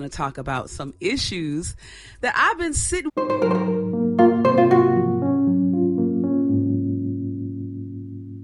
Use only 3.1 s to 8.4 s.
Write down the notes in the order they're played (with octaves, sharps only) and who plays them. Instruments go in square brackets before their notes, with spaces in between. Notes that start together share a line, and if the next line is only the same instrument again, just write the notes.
[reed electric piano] D#4 [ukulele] C5
[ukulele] C5
[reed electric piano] F#3 [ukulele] A#4
[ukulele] C5
A#4
[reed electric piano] A#4
A#3
[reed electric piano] A#3 [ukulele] F4
[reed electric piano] C3 [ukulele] C5
[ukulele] F4
[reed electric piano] F4 [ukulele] F#4
[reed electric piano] F3
C#4
F#3
F4
A#3
C#4
G#2